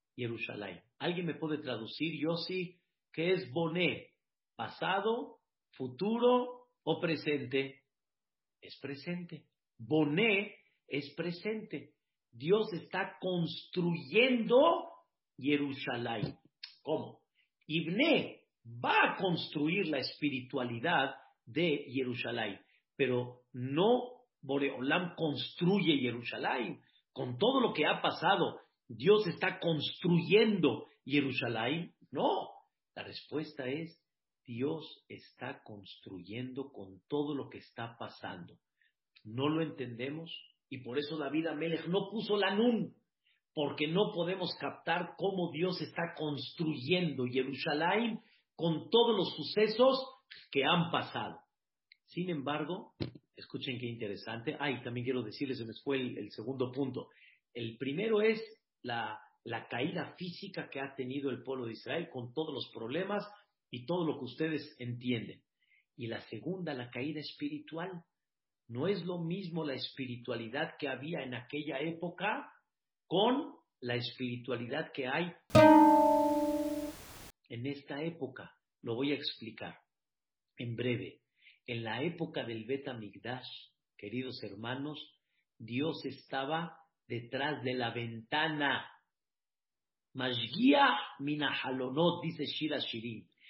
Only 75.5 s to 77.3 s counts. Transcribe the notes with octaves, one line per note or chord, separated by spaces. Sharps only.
D4 D#4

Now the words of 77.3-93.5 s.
en esta época. Lo voy a explicar en breve. En la época del Bet Migdash, queridos hermanos, Dios estaba detrás de la ventana. Mashgia minahalonot, dice Shira Shirin.